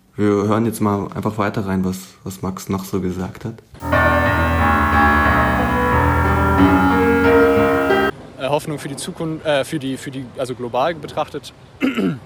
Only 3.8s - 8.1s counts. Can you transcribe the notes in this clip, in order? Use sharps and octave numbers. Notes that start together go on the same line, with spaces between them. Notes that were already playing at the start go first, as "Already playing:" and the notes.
Already playing: E1
E2 D5
E2
D2
D2
B1
B3
E1
G3
F#2
A#3
C#2 A#4
C#2
G4